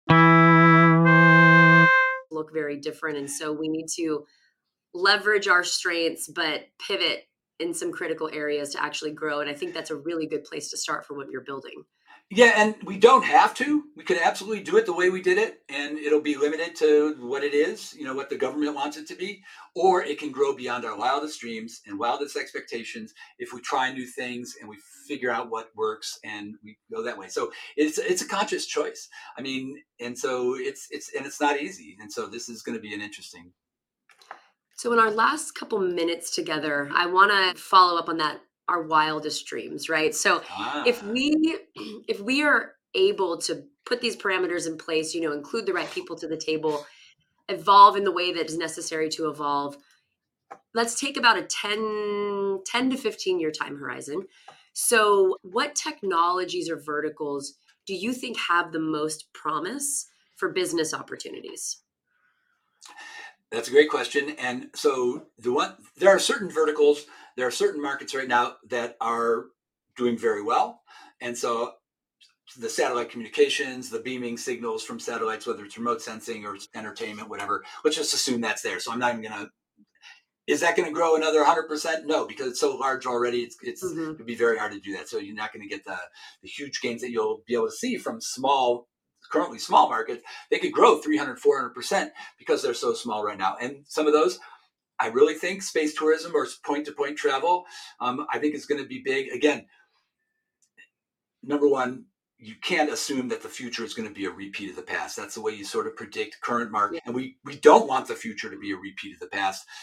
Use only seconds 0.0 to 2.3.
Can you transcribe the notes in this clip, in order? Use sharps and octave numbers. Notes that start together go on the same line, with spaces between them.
E3 E4
C5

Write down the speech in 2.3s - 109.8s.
look very different. And so we need to leverage our strengths, but pivot in some critical areas to actually grow. And I think that's a really good place to start for what you're building. Yeah, and we don't have to. We could absolutely do it the way we did it, and it'll be limited to what it is, you know, what the government wants it to be, or it can grow beyond our wildest dreams and wildest expectations if we try new things and we figure out what works and we go that way. So it's it's a conscious choice. I mean, and so it's it's and it's not easy, and so this is going to be an interesting. So in our last couple minutes together, I want to follow up on that our wildest dreams, right? So ah. if we if we are able to put these parameters in place, you know, include the right people to the table, evolve in the way that is necessary to evolve, let's take about a 10 10 to 15 year time horizon. So, what technologies or verticals do you think have the most promise for business opportunities? That's a great question. And so the one there are certain verticals, there are certain markets right now that are doing very well. And so the satellite communications, the beaming signals from satellites, whether it's remote sensing or entertainment, whatever, let's just assume that's there. So I'm not even going to. Is that going to grow another 100%? No, because it's so large already. It's, it's mm-hmm. it'd be very hard to do that. So you're not going to get the, the huge gains that you'll be able to see from small currently small markets, they could grow 300, 400% because they're so small right now. And some of those, I really think space tourism or point to point travel, um, I think is going to be big. Again, number one, you can't assume that the future is going to be a repeat of the past. That's the way you sort of predict current market. Yeah. And we, we don't want the future to be a repeat of the past.